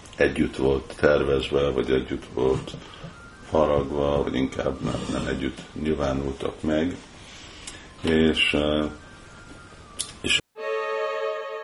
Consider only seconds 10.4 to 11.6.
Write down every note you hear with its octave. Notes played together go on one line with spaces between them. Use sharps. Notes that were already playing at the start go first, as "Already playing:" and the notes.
A4 C#5 D#5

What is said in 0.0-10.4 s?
együtt volt tervezve, vagy együtt volt haragva, vagy inkább nem, nem együtt nyilvánultak meg, és és